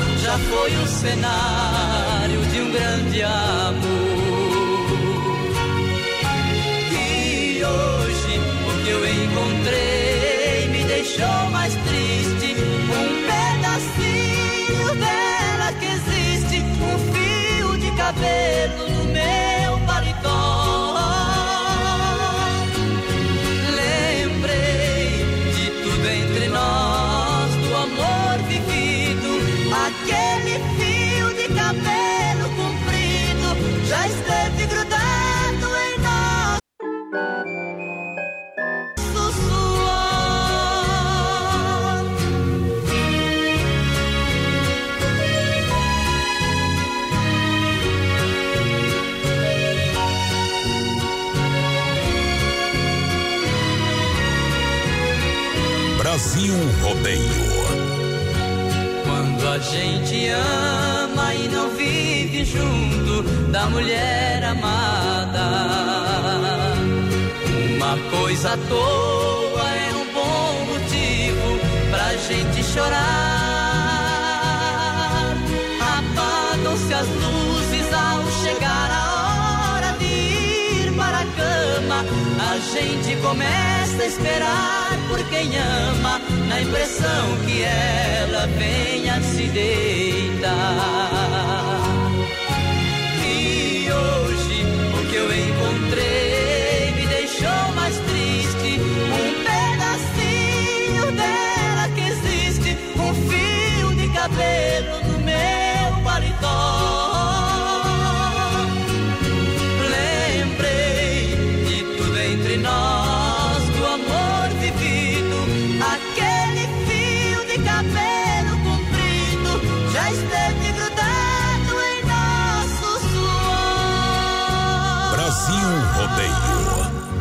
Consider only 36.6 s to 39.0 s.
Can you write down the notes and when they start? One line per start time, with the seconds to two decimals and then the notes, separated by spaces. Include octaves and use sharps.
36.80 D#4 F#4 A4 D#6
37.12 F#3 G3 B3 G4 D5 A5 F#6
37.45 G2 F3 D7
37.78 D#7
38.17 C#5 D5 G5
38.57 F3 B3 G4 D#5 C6 A6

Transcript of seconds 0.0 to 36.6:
já foi o cenário de um grande amor. E hoje o que eu encontrei me deixou mais triste. Um pedacinho dela que existe, um fio de cabelo no meu